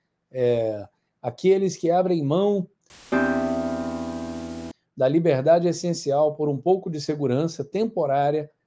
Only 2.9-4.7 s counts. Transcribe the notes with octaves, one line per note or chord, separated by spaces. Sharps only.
E2 C4 D4 G4 D5 G6